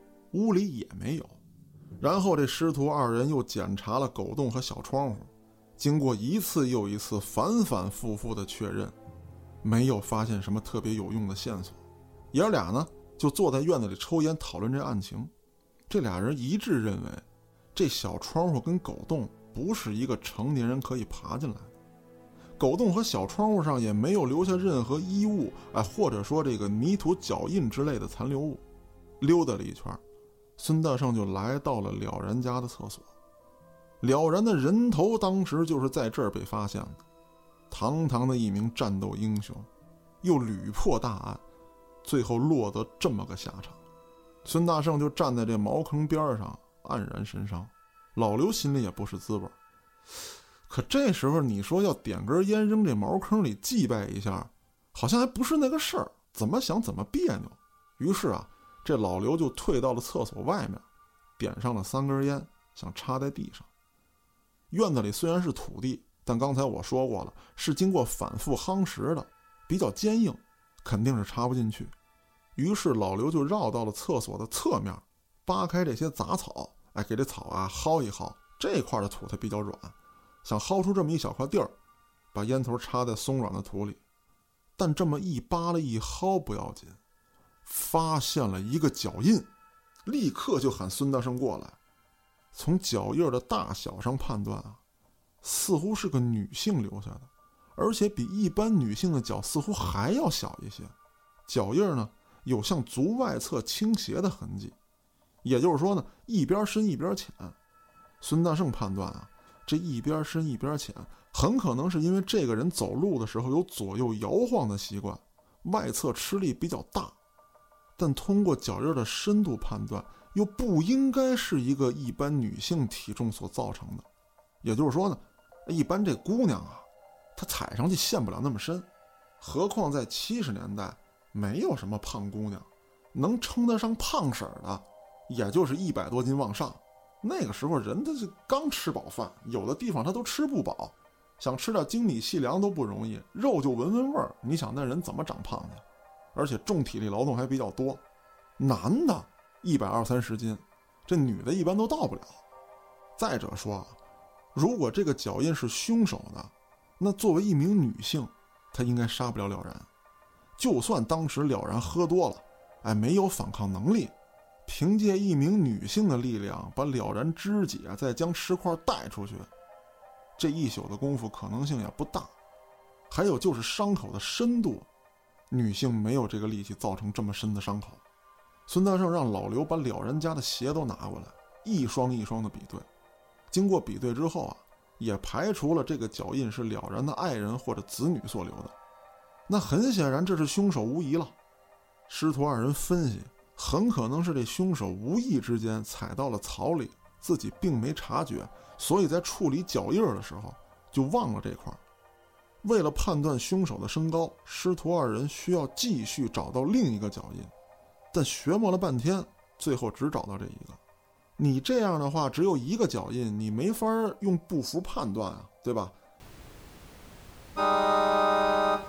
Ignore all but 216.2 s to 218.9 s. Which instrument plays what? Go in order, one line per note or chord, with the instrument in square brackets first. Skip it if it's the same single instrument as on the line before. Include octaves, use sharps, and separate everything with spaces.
[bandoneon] G3 G#3 D#4 D#6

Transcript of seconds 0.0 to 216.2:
屋里也没有。然后这师徒二人又检查了狗洞和小窗户，经过一次又一次反反复复的确认，没有发现什么特别有用的线索。爷俩呢就坐在院子里抽烟讨论这案情，这俩人一致认为，这小窗户跟狗洞不是一个成年人可以爬进来的。狗洞和小窗户上也没有留下任何衣物，哎，或者说这个泥土脚印之类的残留物。溜达了一圈。孙大圣就来到了了然家的厕所，了然的人头当时就是在这儿被发现的，堂堂的一名战斗英雄，又屡破大案，最后落得这么个下场。孙大圣就站在这茅坑边上，黯然神伤。老刘心里也不是滋味可这时候你说要点根烟扔这茅坑里祭拜一下，好像还不是那个事儿，怎么想怎么别扭。于是啊。这老刘就退到了厕所外面，点上了三根烟，想插在地上。院子里虽然是土地，但刚才我说过了，是经过反复夯实的，比较坚硬，肯定是插不进去。于是老刘就绕到了厕所的侧面，扒开这些杂草，哎，给这草啊薅一薅。这块的土它比较软，想薅出这么一小块地儿，把烟头插在松软的土里。但这么一扒拉一薅不要紧。发现了一个脚印，立刻就喊孙大圣过来。从脚印的大小上判断啊，似乎是个女性留下的，而且比一般女性的脚似乎还要小一些。脚印呢，有向足外侧倾斜的痕迹，也就是说呢，一边深一边浅。孙大圣判断啊，这一边深一边浅，很可能是因为这个人走路的时候有左右摇晃的习惯，外侧吃力比较大。但通过脚印的深度判断，又不应该是一个一般女性体重所造成的。也就是说呢，一般这姑娘啊，她踩上去陷不了那么深，何况在七十年代，没有什么胖姑娘，能称得上胖婶的，也就是一百多斤往上。那个时候人他是刚吃饱饭，有的地方他都吃不饱，想吃点精米细粮都不容易，肉就闻闻味儿。你想那人怎么长胖的？而且重体力劳动还比较多，男的一百二三十斤，这女的一般都到不了。再者说啊，如果这个脚印是凶手的，那作为一名女性，她应该杀不了了然。就算当时了然喝多了，哎，没有反抗能力，凭借一名女性的力量把了然肢解，再将尸块带出去，这一宿的功夫可能性也不大。还有就是伤口的深度。女性没有这个力气造成这么深的伤口。孙大圣让老刘把了然家的鞋都拿过来，一双一双的比对。经过比对之后啊，也排除了这个脚印是了然的爱人或者子女所留的。那很显然，这是凶手无疑了。师徒二人分析，很可能是这凶手无意之间踩到了草里，自己并没察觉，所以在处理脚印的时候就忘了这块儿。为了判断凶手的身高，师徒二人需要继续找到另一个脚印，但学磨了半天，最后只找到这一个。你这样的话，只有一个脚印，你没法用步幅判断啊，对吧？